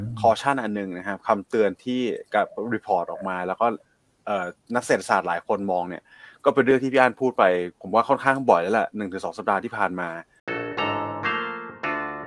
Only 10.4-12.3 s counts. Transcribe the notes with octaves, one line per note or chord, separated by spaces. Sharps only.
A#1 F#4 A4
A1 G#2 D3 A4 A#5
F3 A3 A#3 C5 F5
D2 D3 F4 F#4